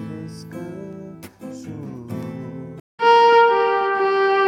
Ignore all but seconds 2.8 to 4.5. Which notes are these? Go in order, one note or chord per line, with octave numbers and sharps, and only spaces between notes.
A#4
G4
G4